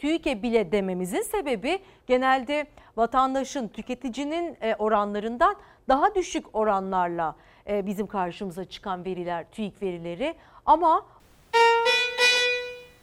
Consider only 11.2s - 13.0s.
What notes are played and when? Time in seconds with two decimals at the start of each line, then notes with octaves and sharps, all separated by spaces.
11.54 A#4
11.86 B4
12.19 B4